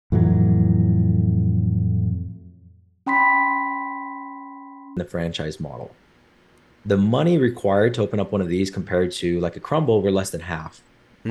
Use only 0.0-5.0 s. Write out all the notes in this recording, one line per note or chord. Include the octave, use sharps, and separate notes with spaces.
F2 A2 E3 F#3
C#4 G5 B5 C6 B6